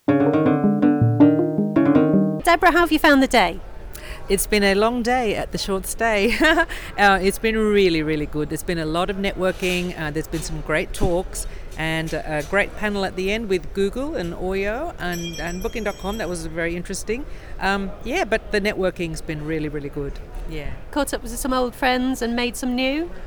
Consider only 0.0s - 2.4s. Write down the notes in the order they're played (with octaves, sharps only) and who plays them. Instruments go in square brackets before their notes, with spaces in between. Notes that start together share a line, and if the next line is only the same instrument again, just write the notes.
[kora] C#3 [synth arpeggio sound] D4
[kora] D3
[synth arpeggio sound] A#4
[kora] D#3
[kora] D3 [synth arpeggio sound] C4
[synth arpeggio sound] G#3
[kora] D3 [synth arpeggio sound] B3
[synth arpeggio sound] A#2
[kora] D#3 [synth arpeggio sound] D4
[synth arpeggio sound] F4
G#3
[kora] C#3 [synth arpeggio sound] E4
[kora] D3
[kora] D#3 [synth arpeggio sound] C4
[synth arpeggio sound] G3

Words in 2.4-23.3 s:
Deborah, how have you found the day? It's been a long day at the short stay. uh, it's been really, really good. There's been a lot of networking. Uh, there's been some great talks and a great panel at the end with Google and Oyo and, and Booking.com. That was very interesting. Um, yeah, but the networking's been really, really good. Yeah. Caught up with some old friends and made some new?